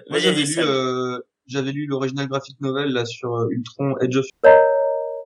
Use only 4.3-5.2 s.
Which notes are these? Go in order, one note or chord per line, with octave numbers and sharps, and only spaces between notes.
A#4 C#5 D#5 A#5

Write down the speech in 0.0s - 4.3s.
Moi, j'avais lu, euh, j'avais lu l'original graphic novel là sur euh, Ultron, Edge of